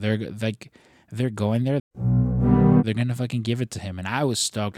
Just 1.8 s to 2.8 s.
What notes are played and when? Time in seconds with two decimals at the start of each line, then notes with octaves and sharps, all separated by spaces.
1.95 B1
2.41 D3 D#3 G3 B3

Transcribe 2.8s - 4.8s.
They're gonna fucking give it to him. And i was stoked.